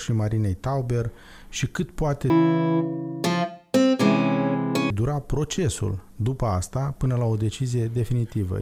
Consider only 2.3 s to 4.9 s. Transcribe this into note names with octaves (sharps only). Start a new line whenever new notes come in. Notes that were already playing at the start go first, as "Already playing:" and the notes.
Already playing: C#3 E3 E4
F3 F4
C4
C3 E3 G#3 C#4
C#4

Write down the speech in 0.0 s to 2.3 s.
și Marinei Tauber și cât poate